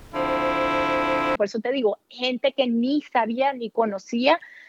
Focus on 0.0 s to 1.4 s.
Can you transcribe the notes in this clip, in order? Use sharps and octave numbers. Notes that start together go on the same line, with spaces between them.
D3 F3 C4 E4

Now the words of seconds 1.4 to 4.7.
Por eso te digo, gente que ni sabía ni conocía,